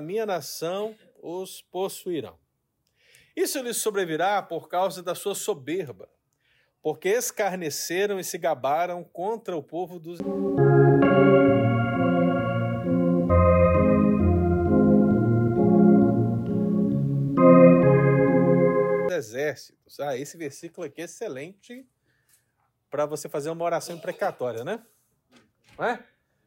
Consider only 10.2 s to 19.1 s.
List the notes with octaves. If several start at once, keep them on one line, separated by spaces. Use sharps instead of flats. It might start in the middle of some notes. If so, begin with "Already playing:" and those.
Already playing: G3 C#4
C#3 F4 G#4
G3 C#4 C#5 F5
A#2
F3 C4
A#2
F3 C4
F2 C5 D#5
D#3 G#3 C4
F2 F4
D#3 G#3 C4
A#2
F3 G#3 C#4
A#2
F3 G#3 C#4
C#3
F3 C4 C5 D#5
C#3 G#4 C5
F3 C4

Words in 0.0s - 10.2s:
minha nação os possuirão. Isso lhes sobrevirá por causa da sua soberba, porque escarneceram e se gabaram contra o povo dos